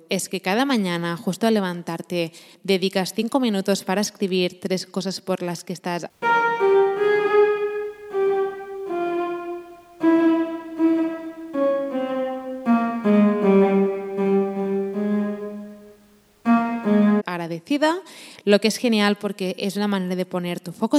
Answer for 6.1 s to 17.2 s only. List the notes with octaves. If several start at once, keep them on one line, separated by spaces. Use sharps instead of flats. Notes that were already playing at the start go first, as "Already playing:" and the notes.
A#4
G4
G#4
G4
F4
E4
E4
C#4
C4
A#3
G#3
G3
G3
G3
G#3
A#3
G#3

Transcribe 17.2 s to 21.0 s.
agradecida, lo que es genial porque es una manera de poner tu foco